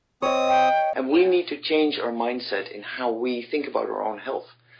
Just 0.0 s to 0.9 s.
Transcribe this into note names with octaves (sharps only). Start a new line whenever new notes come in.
C4 C#5 D#5 D#6
G5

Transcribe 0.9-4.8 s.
And we need to change our mindset in how we think about our own health.